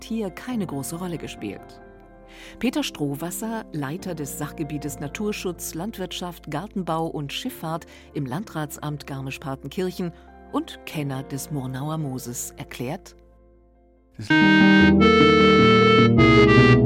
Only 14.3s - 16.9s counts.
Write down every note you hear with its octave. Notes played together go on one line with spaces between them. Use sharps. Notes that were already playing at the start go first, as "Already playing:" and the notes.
Already playing: D#3 D#4
G3
G3
E2
A#3 A4
D#3
G3
A#2
A#3
A#2
C2 G#4
G#3
G4
B2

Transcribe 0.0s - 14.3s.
hier keine große Rolle gespielt. Peter Strohwasser, Leiter des Sachgebietes Naturschutz, Landwirtschaft, Gartenbau und Schifffahrt im Landratsamt Garmisch-Partenkirchen und Kenner des Murnauer Mooses, erklärt: Das